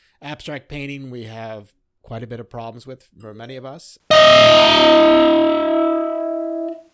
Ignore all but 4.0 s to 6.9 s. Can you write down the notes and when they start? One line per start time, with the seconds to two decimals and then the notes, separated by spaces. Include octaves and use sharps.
4.11 E4 D#5